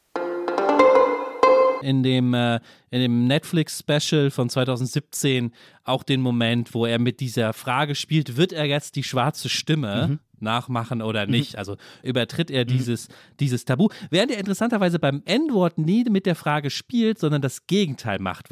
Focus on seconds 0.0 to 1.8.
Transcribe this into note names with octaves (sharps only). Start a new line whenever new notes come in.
F3
F3
G3
D4
C5
B4
C5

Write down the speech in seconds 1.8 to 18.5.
in dem, äh, in dem Netflix-Special von 2017 auch den Moment, wo er mit dieser Frage spielt, wird er jetzt die schwarze Stimme mhm. nachmachen oder mhm. nicht? Mhm. Also übertritt er mhm. dieses, dieses Tabu. Während er interessanterweise beim N-Wort nie mit der Frage spielt, sondern das Gegenteil macht,